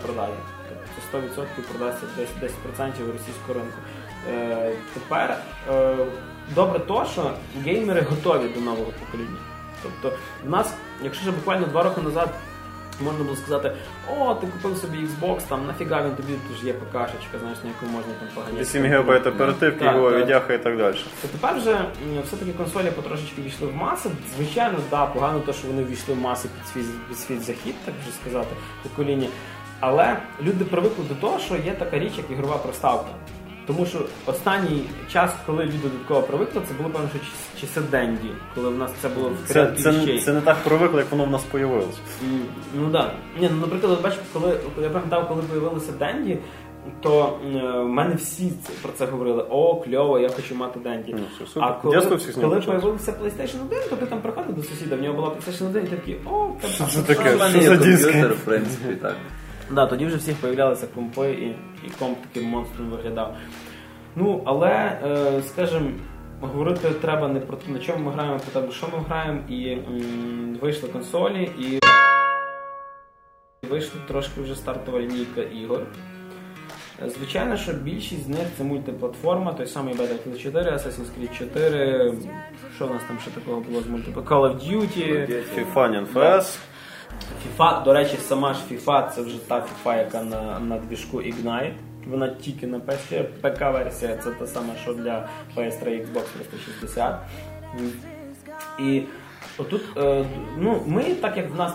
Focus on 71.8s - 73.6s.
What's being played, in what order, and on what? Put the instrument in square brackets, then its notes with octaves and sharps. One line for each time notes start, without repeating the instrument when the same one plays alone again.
[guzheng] C#5 F5